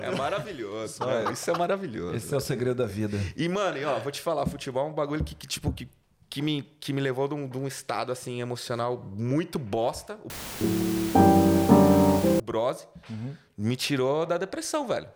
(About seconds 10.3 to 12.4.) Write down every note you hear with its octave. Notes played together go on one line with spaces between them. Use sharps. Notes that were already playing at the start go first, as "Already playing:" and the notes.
A2 F#3
F#2 E3 G3 G5
F#2 D3 G3
E3 G3 C5